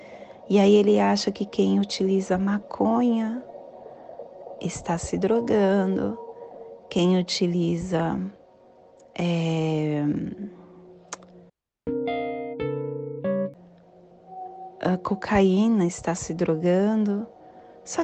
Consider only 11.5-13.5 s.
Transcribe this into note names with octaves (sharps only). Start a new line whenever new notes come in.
C4 D4 A#4
D#5 F5
C#3 D4 A4 B4
G3 C#5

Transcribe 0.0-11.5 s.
E aí ele acha que quem utiliza maconha está se drogando, quem utiliza é,